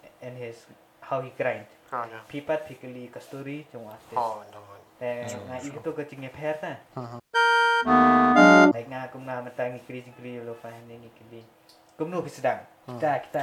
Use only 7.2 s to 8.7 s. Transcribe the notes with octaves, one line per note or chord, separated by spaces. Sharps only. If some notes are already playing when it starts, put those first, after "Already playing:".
A#4 G6
D#2 A3 B3
F#3 G#3 D4 F5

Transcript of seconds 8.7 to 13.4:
like nga kum nga mata ngi kili ching kili lo fa ni kili kum no pisedang kita kita.